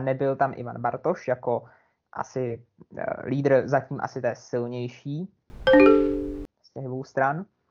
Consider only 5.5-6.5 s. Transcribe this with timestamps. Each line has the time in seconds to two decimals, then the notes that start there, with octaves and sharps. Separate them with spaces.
5.67 C5
5.73 D4
5.80 G4
5.86 A4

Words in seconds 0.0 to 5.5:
nebyl tam Ivan Bartoš jako asi uh, lídr zatím asi té silnější